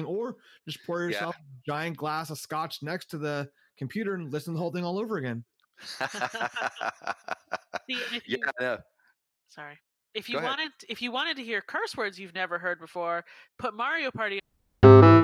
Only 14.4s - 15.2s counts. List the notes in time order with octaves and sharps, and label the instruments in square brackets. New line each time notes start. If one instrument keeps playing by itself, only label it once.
[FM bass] G#2 [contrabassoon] C3
[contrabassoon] E3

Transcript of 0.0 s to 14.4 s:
or just pour Yeah. yourself a giant glass of scotch next to the computer and listen to the whole thing all over again. See, you, yeah, no. sorry. If you Go ahead. wanted, if you wanted to hear curse words you've never heard before, put Mario Party